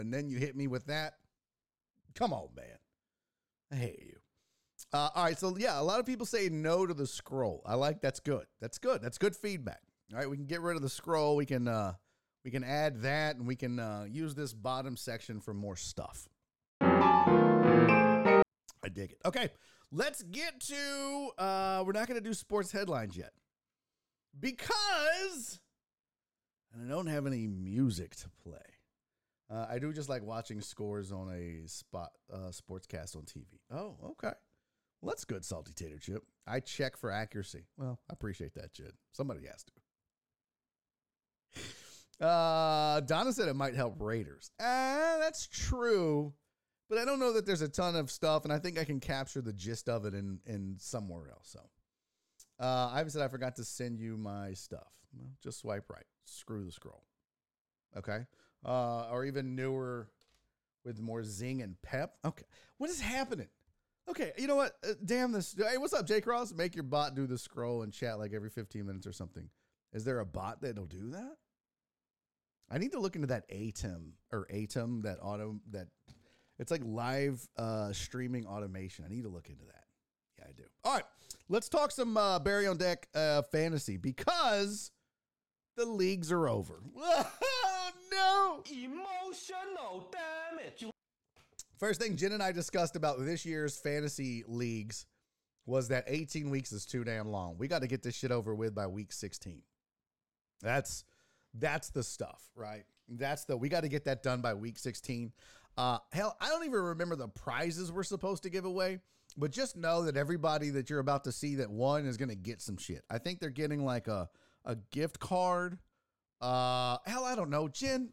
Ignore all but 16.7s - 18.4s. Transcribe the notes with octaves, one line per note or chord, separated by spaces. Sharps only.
F2 F#3 G3 B3 C#4
G#5 A5 B5 D6
D#3 F#3 A3 B3 F4
A#2 E3 B3
A3 G#4 C5 D7 E7
G3 A#4 D#5 C#7